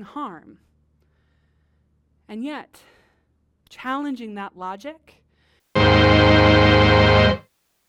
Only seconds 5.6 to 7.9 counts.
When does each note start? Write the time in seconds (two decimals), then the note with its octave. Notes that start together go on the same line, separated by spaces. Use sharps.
5.76 D#2 G#2 C5